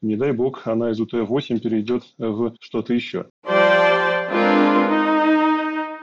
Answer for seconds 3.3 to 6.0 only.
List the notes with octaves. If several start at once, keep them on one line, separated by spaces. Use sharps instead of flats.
F3 G3 C5 D5 G5 A5
G#3 C4 D4 F4 A#4 B4
D#4